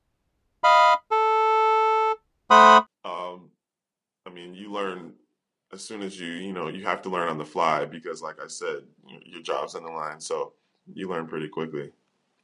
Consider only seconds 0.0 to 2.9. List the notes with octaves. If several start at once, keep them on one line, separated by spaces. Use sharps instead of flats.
D#5 F5 B5
A4
A3 C5 F#5 B5 D#6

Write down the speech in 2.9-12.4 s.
um, I mean, you learn as soon as you you know you have to learn on the fly because, like I said, your job's on the line, so you learn pretty quickly.